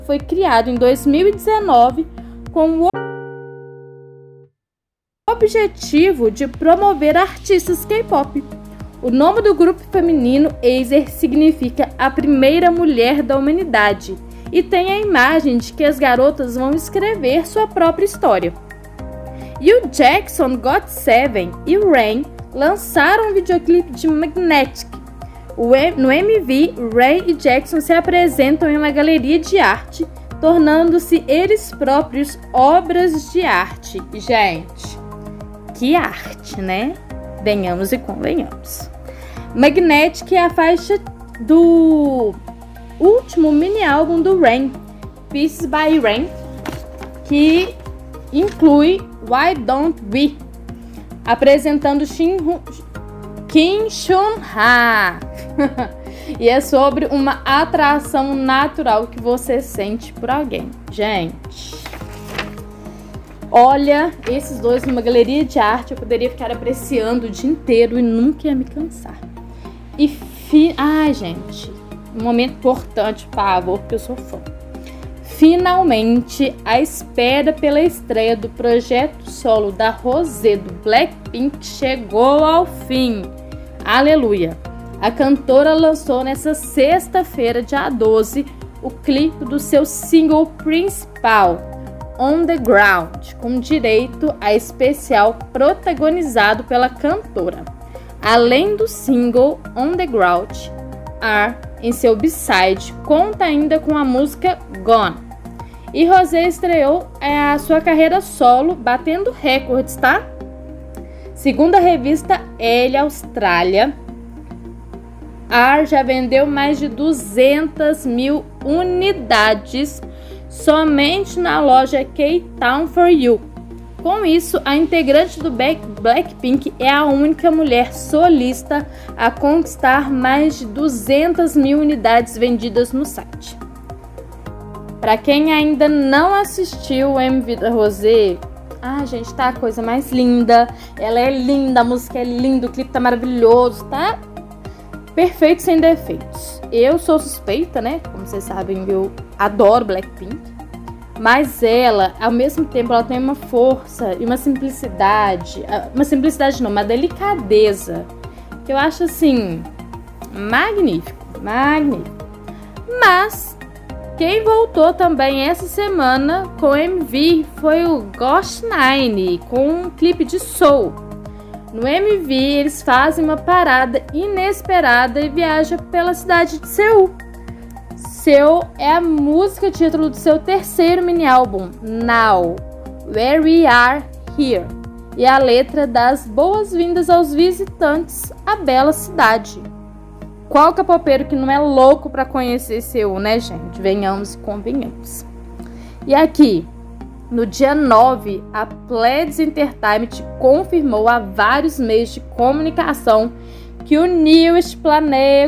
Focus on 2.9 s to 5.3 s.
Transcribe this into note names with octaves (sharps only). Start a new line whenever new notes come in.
C#3 G4 A#4 F#6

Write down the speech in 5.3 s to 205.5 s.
objetivo de promover artistas K-pop. O nome do grupo feminino Azer significa a primeira mulher da humanidade e tem a imagem de que as garotas vão escrever sua própria história. E o Jackson Got Seven e Rain lançaram um videoclipe de Magnetic. No MV, Ray e Jackson se apresentam em uma galeria de arte tornando-se eles próprios obras de arte. Gente, que arte, né? Venhamos e convenhamos. Magnetic é a faixa do último mini álbum do Rain, Pieces by Rain, que inclui Why Don't We, apresentando Shin Kim Chun Ha. e é sobre uma atração natural que você sente por alguém. Gente, olha, esses dois numa galeria de arte eu poderia ficar apreciando o dia inteiro e nunca ia me cansar. E fi... Ai, gente, um momento importante, por favor, porque eu sou fã. Finalmente, a espera pela estreia do projeto solo da Rosé do Blackpink chegou ao fim. Aleluia! A cantora lançou nesta sexta-feira, dia 12, o clipe do seu single principal, On the Ground, com direito a especial protagonizado pela cantora. Além do single On the Ground, R, em seu B-side, conta ainda com a música Gone. E Rosé estreou é, a sua carreira solo, batendo recordes, tá? Segundo a revista Elle Austrália, AR já vendeu mais de 200 mil unidades somente na loja K-Town for You. Com isso, a integrante do Blackpink é a única mulher solista a conquistar mais de 200 mil unidades vendidas no site. Para quem ainda não assistiu o MV da Rosé, ah, gente, tá a coisa mais linda. Ela é linda, a música é linda, o clipe tá maravilhoso, tá? Perfeito sem defeitos. Eu sou suspeita, né? Como vocês sabem, eu adoro Blackpink. Mas ela, ao mesmo tempo, ela tem uma força e uma simplicidade. Ah, uma simplicidade não, uma delicadeza. Que eu acho assim. Magnífico. Magnífico. Mas quem voltou também essa semana com MV foi o Ghost Nine, com um clipe de Soul. No MV, eles fazem uma parada inesperada e viajam pela cidade de Seul. Seul é a música título do seu terceiro mini álbum, Now, Where We Are Here, e a letra das boas-vindas aos visitantes à bela cidade. Qual capopeiro que não é louco para conhecer Seul, né, gente? Venhamos e convenhamos. E aqui, no dia 9, a Pledge Entertainment confirmou a vários meios de comunicação que o Newest planeia